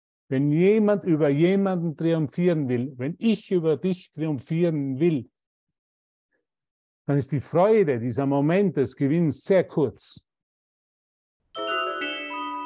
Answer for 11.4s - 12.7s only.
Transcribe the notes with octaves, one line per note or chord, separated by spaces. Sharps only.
E4 G#4 C5 E5 E6 G7
F#4 D#6 E6 F#6 F7
D5
D4 B6 C#7 E7 G7
B5 D#6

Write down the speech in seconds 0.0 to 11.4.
wenn jemand über jemanden triumphieren will, wenn ich über dich triumphieren will, dann ist die Freude, dieser Moment des Gewinns sehr kurz.